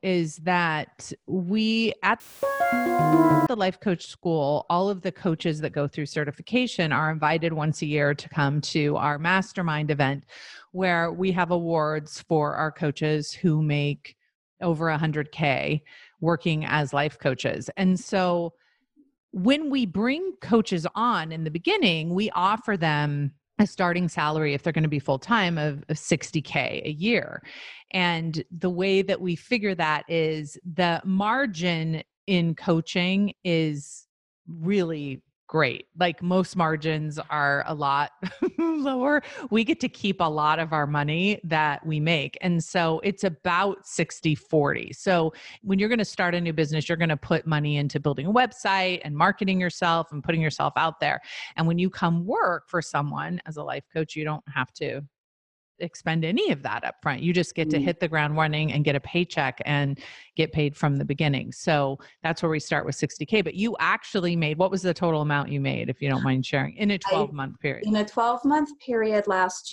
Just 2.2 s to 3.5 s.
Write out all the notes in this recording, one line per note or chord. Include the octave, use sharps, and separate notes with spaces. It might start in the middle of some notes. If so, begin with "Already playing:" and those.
C#5
F5
B3
F4
D#3
E4
D3